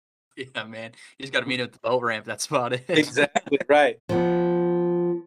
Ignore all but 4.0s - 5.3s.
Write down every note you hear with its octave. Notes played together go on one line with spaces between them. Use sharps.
F3 B3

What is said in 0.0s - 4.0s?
yeah man you just got to meet him at the boat ramp that's about it exactly right.